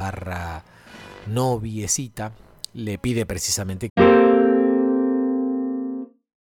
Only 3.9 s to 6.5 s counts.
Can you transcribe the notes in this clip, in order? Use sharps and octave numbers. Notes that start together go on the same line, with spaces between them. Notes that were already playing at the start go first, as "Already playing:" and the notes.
A#3 C4 G4 A4 C5